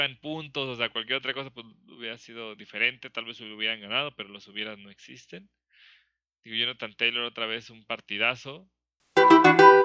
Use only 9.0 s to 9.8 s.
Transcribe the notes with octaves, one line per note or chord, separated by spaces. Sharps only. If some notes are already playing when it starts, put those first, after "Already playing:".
A2 G4 B4
E4 G4
E3 D4 F#4
G4 B4